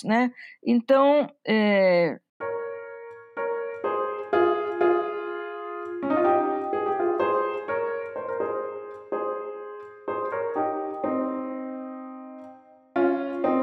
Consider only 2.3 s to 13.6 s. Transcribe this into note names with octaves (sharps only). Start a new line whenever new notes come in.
A#4 C#5
A#4 C#5
G#4 C5
F4 G#4
F4 G#4
C#4
D#4
F4
D#4 G4
G#4
G4
F4 G#4
G#4 C5
A#4 C#5
C5
A#4
G#4 C5
G#4 C5
G#4 C5
A#4 C#5
D#4 G4
C4 D#4
C#4 F4
C4 D#4